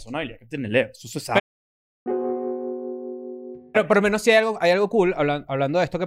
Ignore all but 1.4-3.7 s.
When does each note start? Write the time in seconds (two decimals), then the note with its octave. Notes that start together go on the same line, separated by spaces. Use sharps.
2.06 B3 F#4 G#4 C5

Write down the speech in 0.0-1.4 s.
Es una habilidad que tiene Leo. Eso se sabe.